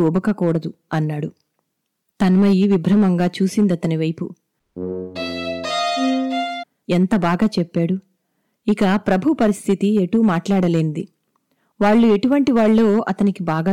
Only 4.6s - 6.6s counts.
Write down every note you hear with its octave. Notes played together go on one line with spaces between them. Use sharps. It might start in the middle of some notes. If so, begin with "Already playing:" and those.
F#2
F2 E5
D#5 F5
C4
F5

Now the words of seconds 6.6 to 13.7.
ఎంత బాగా చెప్పాడు? ఇక ప్రభు పరిస్థితి ఎటూ మాట్లాడలేనిది. వాళ్ళు ఎటువంటి వాళ్ళో అతనికి బాగా